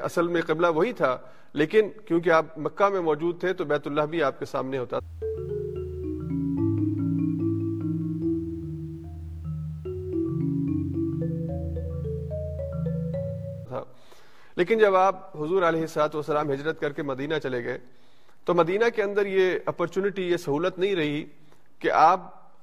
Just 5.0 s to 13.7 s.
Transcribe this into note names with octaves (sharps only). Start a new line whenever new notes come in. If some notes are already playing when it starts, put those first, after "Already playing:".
Already playing: E2
A4
C#3 E3 F#4
G#4
E2 F#4
D#4
C#3 E3
C#4
G#2 E4
D#4
E3 C#4
D#4
G#2 E4
E4
E3 D#4
D#4
E2 E4
D#3
E2
D#3
F#2 F#4
E4
C#3 E3
C#4
F#2 D#4
E4
C#3 E3
B4
E2 C#5
B4
C#3 E3
A4
E2 D#5
C#5
C#3 E3
B4
G#2 C#5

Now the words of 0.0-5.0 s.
اصل میں قبلہ وہی تھا۔ لیکن کیونکہ آپ مکہ میں موجود تھے، تو بیت اللہ بھی آپ کے سامنے ہوتا